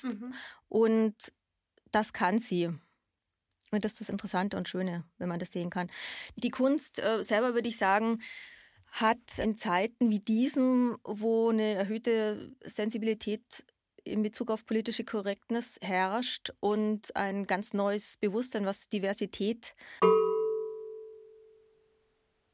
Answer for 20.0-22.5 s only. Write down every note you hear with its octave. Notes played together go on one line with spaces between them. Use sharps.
G4 A4 B5 C#6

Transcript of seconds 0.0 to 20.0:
Mhm. Und das kann sie. Und das ist das Interessante und Schöne, wenn man das sehen kann. Die Kunst äh, selber, würde ich sagen, hat in Zeiten wie diesen, wo eine erhöhte Sensibilität in Bezug auf politische Korrektness herrscht und ein ganz neues Bewusstsein, was Diversität